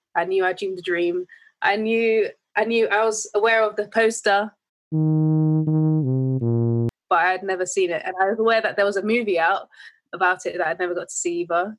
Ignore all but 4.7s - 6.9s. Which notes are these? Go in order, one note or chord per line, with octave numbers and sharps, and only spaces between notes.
D#3
D#3
C3
A#2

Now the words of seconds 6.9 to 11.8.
but I had never seen it. And I was aware that there was a movie out about it that I'd never got to see either.